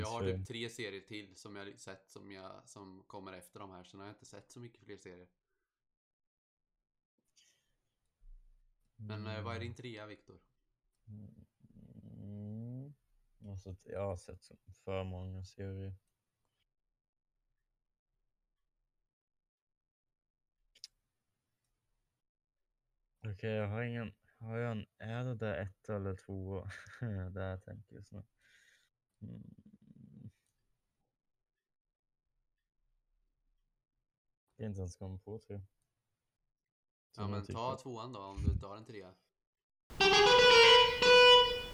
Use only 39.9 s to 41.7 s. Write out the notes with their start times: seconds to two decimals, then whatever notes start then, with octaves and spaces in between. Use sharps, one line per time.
40.01 G4
40.13 G#4
40.26 B4
40.39 B4
40.51 A#4
40.63 B4
41.02 B4